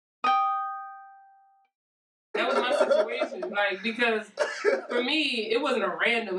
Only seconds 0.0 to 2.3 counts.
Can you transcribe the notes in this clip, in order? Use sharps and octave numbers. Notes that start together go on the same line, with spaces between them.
G5 D#6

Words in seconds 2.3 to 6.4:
That was my situation. Like because for me, it wasn't a random.